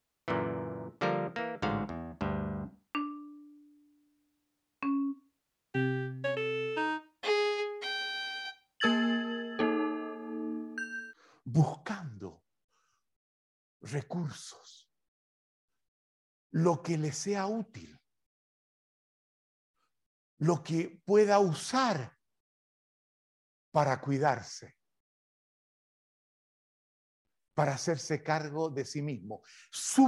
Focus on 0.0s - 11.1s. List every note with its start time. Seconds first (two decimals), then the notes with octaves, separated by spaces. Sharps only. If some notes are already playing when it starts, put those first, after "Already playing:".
0.28 F#2 A#2 D3 E3
1.01 D3 F3 G3 A#3 A4 A#4
1.36 E3 A#3
1.62 A1 G#2 D3 F#4 F5
1.89 E2
2.21 D2 G2
2.95 D4
4.83 C#4
5.75 C3 G4
6.24 C#5
6.37 A4
6.77 D#4
7.23 G#4
7.82 G5
8.80 A#3 A#4 E6 G#6 A6 F#7
9.59 A#3 D#4 A4
10.78 G6